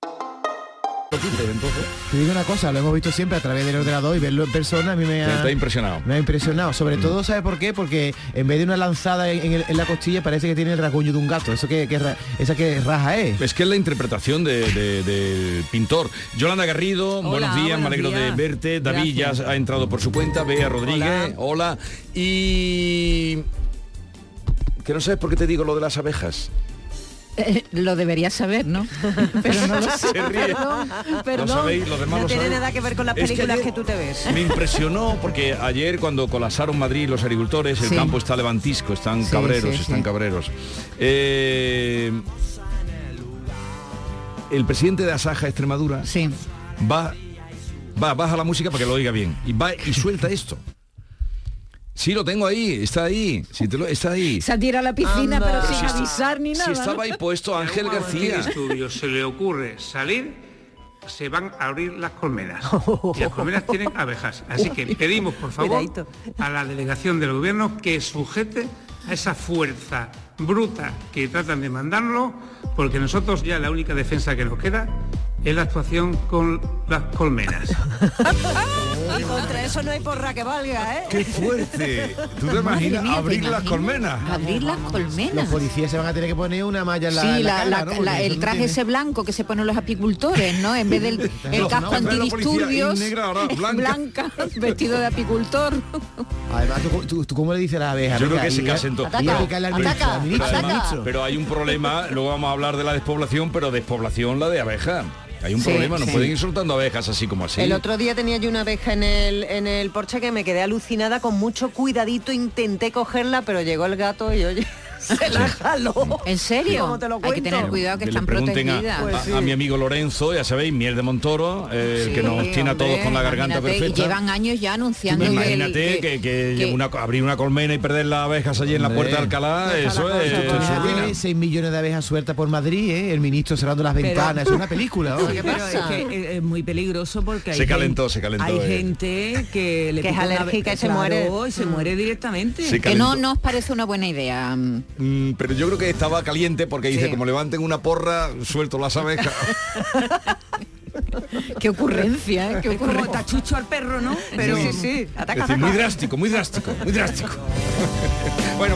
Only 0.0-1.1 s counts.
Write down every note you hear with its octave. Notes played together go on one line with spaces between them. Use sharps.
E3
C4
D#5
G5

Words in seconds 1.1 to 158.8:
lo quites, entonces. Te digo una cosa, lo hemos visto siempre a través del ordenador y verlo en persona a mí me Te ha, está impresionado. me ha impresionado. Sobre todo, ¿sabe por qué? Porque en vez de una lanzada en, en el- en la costilla parece que tiene el rasguño de un gato. Eso que, que esa que raja es. Es que es la interpretación de- de- del pintor. Yolanda Garrido, buenos días, me alegro días. de verte. David Gracias. ya ha entrado por su cuenta, Bea Rodríguez, hola. Y... Que no sabes por qué te digo lo de las abejas. Eh, lo deberías saber, ¿no? Pero no lo sé. Se ríe. Perdón, perdón. sabéis, los demás no lo tiene saben. nada que ver con las Es que películas que, tú te ves. Me impresionó porque ayer cuando colapsaron Madrid los agricultores, el Sí. campo está levantisco, están Sí, cabreros, sí, están cabreros. Eh, el presidente de Asaja Extremadura Sí. va, va, baja la música para que lo oiga bien. Y va y suelta esto. Sí, lo tengo ahí, está ahí, sí, te lo- está ahí. Se ha tirado a la piscina, Anda. pero Si sin está- avisar ni nada. Si estaba ahí puesto Ángel García. estudio se le ocurre salir, se van a abrir las colmenas. Y las colmenas tienen abejas. Así que pedimos, por favor, Cuidadito. a la delegación del gobierno que sujete a esa fuerza bruta que tratan de mandarlo, porque nosotros ya la única defensa que nos queda es la actuación con las colmenas. Y contra eso no hay porra que valga, ¿eh? ¡Qué fuerte! ¿Tú te imaginas mía, ¿te abrir las colmenas? Abrir las Los colmenas. policías se van a tener que poner una malla en la, Sí, en la- cara, la- ¿no? la- Porque eso el no traje tiene- ese blanco que se ponen los apicultores, ¿no? En vez del el casco no, antidisturbios, y negra, ahora blanca. vestido de apicultor. Además, ¿tú, tú, tú cómo le dices a la abeja? Yo creo que se casen todos. pero hay un problema, luego vamos a hablar de la despoblación, pero despoblación la de abeja. Hay un Sí, problema, no sí. pueden ir soltando abejas así como así. El otro día tenía yo una abeja en el, en el porche que me quedé alucinada con mucho cuidadito, intenté cogerla, pero llegó el gato y oye, se la jaló. ¿En serio? ¿Cómo te lo Hay que tener cuidado que, le están pregunten a, protegidas. Pues a- sí. a mi amigo Lorenzo, ya sabéis, miel de Montoro, eh, Sí, que nos tiene a todos con la garganta perfecta. Y llevan años ya anunciando que Imagínate que, que que- una- abrir una colmena y perder las abejas allí en la puerta de Alcalá, No eso es, es pues. ruina. Tiene 6 millones de abejas sueltas por Madrid, ¿eh? el ministro cerrando las Pero- ventanas, es una película. ¿no? Sí, ¿Qué Pero es que eh, es muy peligroso porque hay Se calentó, gente- se calentó, Hay eh. gente que le Que es alérgica y se muere. y se muere directamente. Se que no calentó. nos parece una buena idea. Mm, pero yo creo que estaba caliente porque dice, Sí. como levanten una porra, suelto las abejas. Qué ocurrencia, ¿eh? Qué como tachucho al perro, ¿no? Pero sí, sí, sí, Es ataca, decir, ataca. muy drástico, muy drástico, muy drástico. bueno,